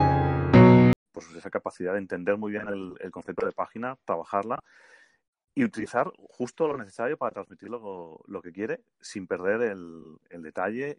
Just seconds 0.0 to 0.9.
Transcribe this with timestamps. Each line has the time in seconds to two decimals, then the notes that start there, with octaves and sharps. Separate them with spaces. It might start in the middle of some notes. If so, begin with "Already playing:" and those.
Already playing: F2 C#3 G#5
0.53 B2 F#3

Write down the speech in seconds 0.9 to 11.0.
pues esa capacidad de entender muy bien el, concepto de página, trabajarla y utilizar justo lo necesario para transmitir lo, que quiere sin perder el, el detalle